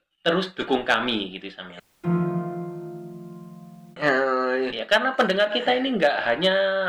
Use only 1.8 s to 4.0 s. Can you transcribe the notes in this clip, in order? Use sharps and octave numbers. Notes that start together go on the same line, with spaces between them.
D#3 F3 A3 F4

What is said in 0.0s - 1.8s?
terus dukung kami gitu Samil.